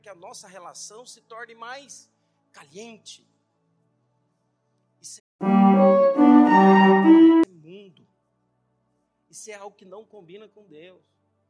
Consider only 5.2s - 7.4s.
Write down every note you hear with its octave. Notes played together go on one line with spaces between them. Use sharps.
G3 A#3
C#5
B3 D4
G3 A#5
E4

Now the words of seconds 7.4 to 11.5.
é mundo. Isso é algo que não combina com Deus.